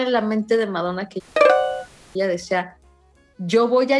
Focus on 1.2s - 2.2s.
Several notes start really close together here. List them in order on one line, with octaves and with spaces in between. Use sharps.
D#5 D5 C5 F#5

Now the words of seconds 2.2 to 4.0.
ella decía, yo voy a